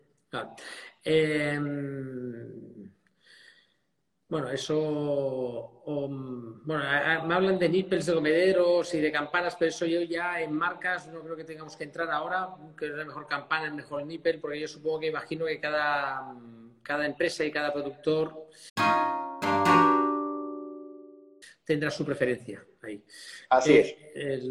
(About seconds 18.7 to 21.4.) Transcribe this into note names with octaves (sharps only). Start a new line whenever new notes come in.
C#4 D#4 F4 D#5
G2 A#3 D4 F5 C6
D4 F#4 G4 A#4 B4 C#5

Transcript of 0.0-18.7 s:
Em, bueno, eso. Bueno, me hablan de nipples de comederos y de campanas, pero eso yo ya en marcas no creo que tengamos que entrar ahora, que es la mejor campana, el mejor nipple, porque yo supongo que imagino que cada, cada empresa y cada productor